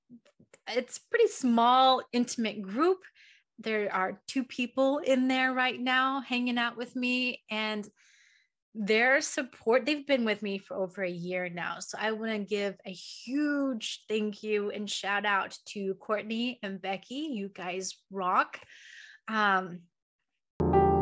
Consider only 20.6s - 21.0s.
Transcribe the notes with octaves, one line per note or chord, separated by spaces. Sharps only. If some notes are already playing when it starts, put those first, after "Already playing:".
Already playing: E1 E2 D3 F3
G4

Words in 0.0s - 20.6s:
It's pretty small, intimate group. There are two people in there right now hanging out with me and their support they've been with me for over a year now so i want to give a huge thank you and shout out to courtney and becky you guys rock um,